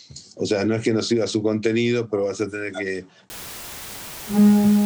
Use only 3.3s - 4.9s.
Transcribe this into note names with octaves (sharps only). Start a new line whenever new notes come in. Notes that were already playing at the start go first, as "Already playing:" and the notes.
G#3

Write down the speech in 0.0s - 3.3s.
O sea, no es que no sirva su contenido, pero vas a tener que